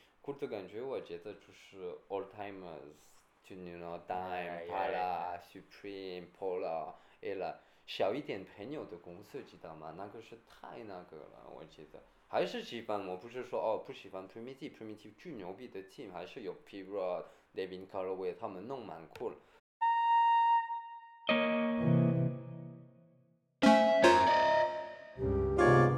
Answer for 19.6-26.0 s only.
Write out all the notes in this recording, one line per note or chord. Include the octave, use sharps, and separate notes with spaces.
A#5
A#3 C#5 D#5
C3 E3
A3 C#4 C5 E5 G#5
C#4 F4 A#4 C5 C#5 A#5
D5 D#5
C#2 G2 C#3 G4
G#2 C3 D#3 B3 F4 C#5 D5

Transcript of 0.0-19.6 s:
酷的感觉，我觉得就是 All Timers，就那种 Dime、Pala、Supreme、Polar、Ella，小一点朋友的公司，知道吗？那个是太那个了，我觉得。还是喜欢，我不是说哦不喜欢 Primitive，Primitive 最牛逼的 team 还是有 P. Rod、David Calloway，他们弄蛮酷。